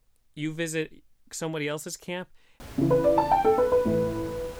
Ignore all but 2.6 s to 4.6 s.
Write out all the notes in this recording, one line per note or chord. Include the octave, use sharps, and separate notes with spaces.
C#3 E3
B4
D5
A5
G5
A4
B4
B4
A2 E3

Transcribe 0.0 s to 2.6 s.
you visit somebody else's camp,